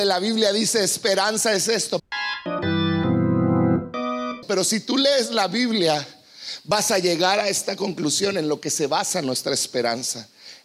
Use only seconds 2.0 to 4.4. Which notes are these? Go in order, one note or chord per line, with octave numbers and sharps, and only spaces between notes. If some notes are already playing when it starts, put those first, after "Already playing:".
G#5 A5 B5 C6 F6 G#6
F3 D4 D#5
G2 E3 G4 B4 A6
G2 B2 E3 F3 B3 C4
B3 D#5 D6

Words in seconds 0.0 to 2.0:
la Biblia dice esperanza es esto,